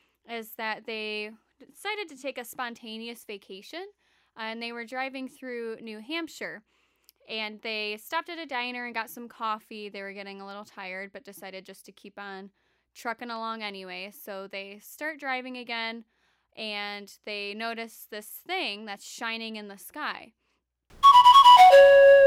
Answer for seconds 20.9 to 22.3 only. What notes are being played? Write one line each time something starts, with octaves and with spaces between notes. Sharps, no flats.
C#6
B5
B5
C#6
B5
F#5
C#5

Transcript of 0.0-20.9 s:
is that they decided to take a spontaneous vacation, uh, and they were driving through New Hampshire. And they stopped at a diner and got some coffee. They were getting a little tired, but decided just to keep on trucking along anyway. So they start driving again and they notice this thing that's shining in the sky.